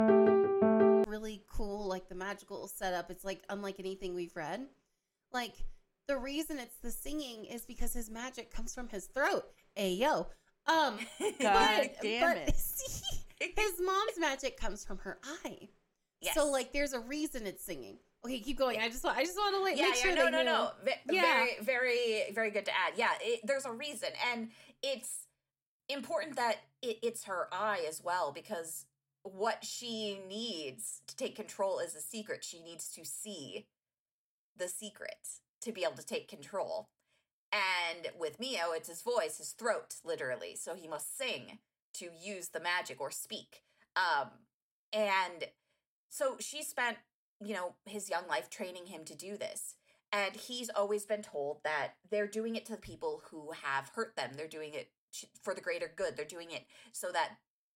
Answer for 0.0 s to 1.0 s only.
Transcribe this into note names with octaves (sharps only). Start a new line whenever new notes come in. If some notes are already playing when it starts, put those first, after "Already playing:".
Already playing: A3
G4
G4
G4
A3
G4